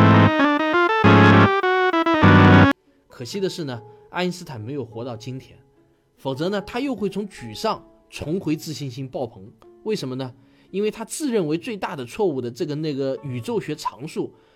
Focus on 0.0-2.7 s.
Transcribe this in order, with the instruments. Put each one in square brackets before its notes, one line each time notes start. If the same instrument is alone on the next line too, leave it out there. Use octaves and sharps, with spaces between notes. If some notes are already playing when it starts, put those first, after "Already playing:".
Already playing: [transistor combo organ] G#2 E3 A3 C4
D#4
C#4
D4
D#4
F4
A4
G#2 F3 A3 C#4 G#4
G4
F#4
E4
E4
D#4
G2 D#3 F#3 B3 D4
C#4